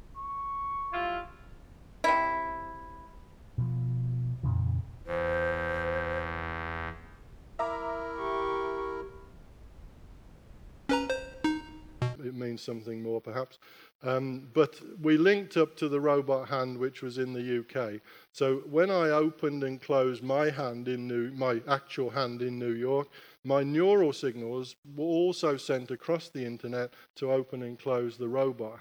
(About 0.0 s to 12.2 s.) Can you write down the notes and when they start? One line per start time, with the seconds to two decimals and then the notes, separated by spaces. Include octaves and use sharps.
0.17 C#6
0.93 G3 E4 F4
2.04 C3 E4
3.58 B2 F3
4.43 F2 A#2 C#3 E3
5.07 E2 C5
7.59 E4 A#4 E5 A#5 D6
8.17 G4 C#6
10.89 C#4 B4 A#5
11.10 C5
11.44 D#4
12.02 B2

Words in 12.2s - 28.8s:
it means something more perhaps. Um, but we linked up to the robot hand, which was in the UK. So when I opened and closed my hand in New, my actual hand in New York, my neural signals were also sent across the internet to open and close the robot